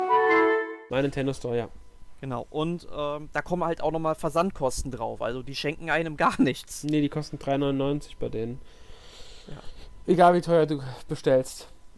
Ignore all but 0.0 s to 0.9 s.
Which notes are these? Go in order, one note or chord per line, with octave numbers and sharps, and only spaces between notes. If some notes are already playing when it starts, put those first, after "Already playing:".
Already playing: F#4
A4 B5
E4 C6